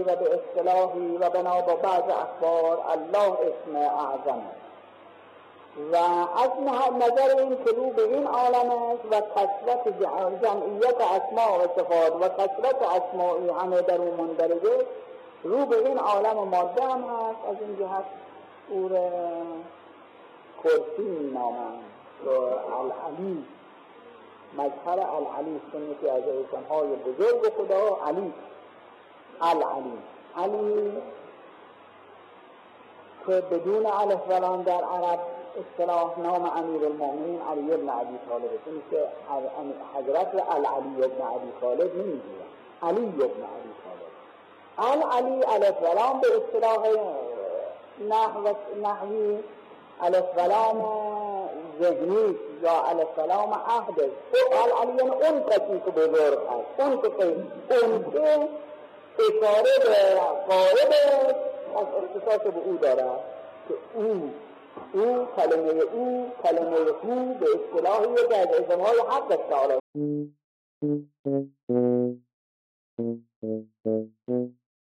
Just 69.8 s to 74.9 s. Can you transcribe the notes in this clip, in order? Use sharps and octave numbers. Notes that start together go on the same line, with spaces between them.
D3
D3
C#3
B2
A#2
A2
A2
B2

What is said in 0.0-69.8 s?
و به اصطلاحی و بنا با بعض اخبار الله اسم اعظم و از نظر این که رو به این عالم است و کسرت جمعیت اسماء و صفات و کسرت اسماعی همه در اون مندرجه رو به این عالم ماده هم هست. از این جهت او کرسی می نامند العلی مظهر العلی سنتی از های بزرگ خدا علی. العلی. علی که بدون الف ولام در عرب اصطلاح نام امیر المؤمنین علی ابن عبی طالب این که حضرت العلی ابن عبی طالب نمی‌گوید علی ابن عبی طالب. العلی الف ولام به اصطلاح نحوی الف ولام ذهنی یا الف ولام عهد العلی یعنی اون کسی که بزرگ هست. اون که اون که اشاره به قائب از اختصاص به او دارد که او او کلمه او کلمه او به اصطلاحی که از های حق تعالی